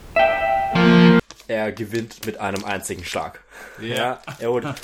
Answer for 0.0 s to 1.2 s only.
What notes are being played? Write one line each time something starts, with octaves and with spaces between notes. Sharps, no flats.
E5 G5
F3 A#3